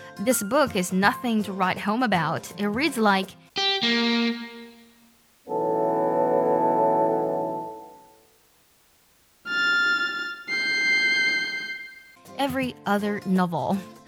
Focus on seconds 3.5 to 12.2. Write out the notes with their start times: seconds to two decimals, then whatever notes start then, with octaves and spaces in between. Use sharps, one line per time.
3.58 G4
3.83 A#3
5.48 B1 A2 E3 B3 C#4 A4
9.48 F6 A6
10.49 G6 C7